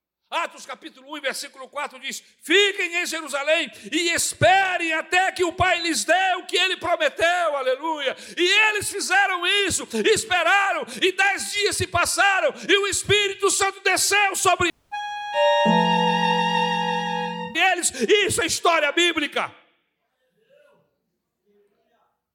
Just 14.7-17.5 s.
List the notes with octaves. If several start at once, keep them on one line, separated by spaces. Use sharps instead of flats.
G#5
D5 A#5
F3 A3 B4 A5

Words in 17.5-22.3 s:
eles. Isso é história bíblica.